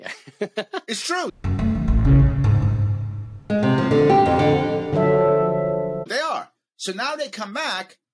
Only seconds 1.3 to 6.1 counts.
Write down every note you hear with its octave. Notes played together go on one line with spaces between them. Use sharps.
F#2
A3
E3
A1
C#3
E2
G#2
G#2
G#3
C3
F3
D3
G4
F2
D3
D3 F3 F#3 A4 E5